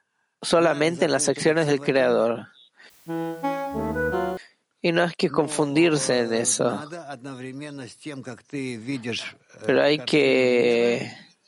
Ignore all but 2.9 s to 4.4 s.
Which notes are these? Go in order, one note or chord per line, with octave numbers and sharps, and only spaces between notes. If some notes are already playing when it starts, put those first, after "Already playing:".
E3
C#4 G#5
D#2 A3
B4
F#3 F4